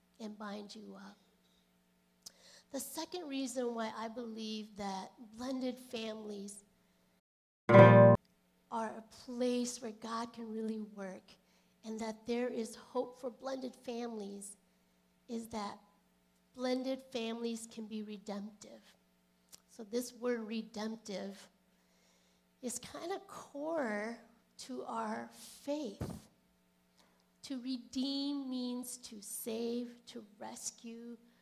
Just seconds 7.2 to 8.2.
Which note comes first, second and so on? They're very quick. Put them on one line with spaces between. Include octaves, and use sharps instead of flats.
A#2 G3 F3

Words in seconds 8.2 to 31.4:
are a place where God can really work and that there is hope for blended families is that blended families can be redemptive. So, this word redemptive is kind of core to our faith. To redeem means to save, to rescue,